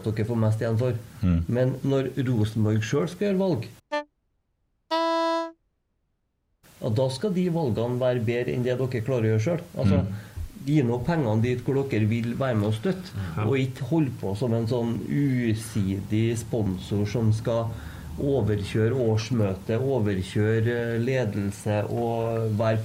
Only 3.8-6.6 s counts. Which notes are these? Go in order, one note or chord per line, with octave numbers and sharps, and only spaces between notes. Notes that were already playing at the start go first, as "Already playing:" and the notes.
D4
E4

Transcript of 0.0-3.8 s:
dere får mest igjen for. Mm. Men når Rosenborg sjøl skal gjøre valg,